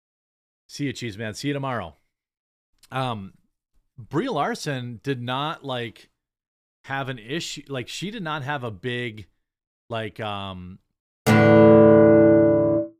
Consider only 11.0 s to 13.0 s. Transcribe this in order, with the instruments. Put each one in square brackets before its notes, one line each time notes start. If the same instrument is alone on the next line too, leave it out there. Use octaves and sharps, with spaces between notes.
[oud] E2 A2 D3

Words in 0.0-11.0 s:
See you, cheese man. See you tomorrow. Um, Brie Larson did not like have an issue. Like she did not have a big like um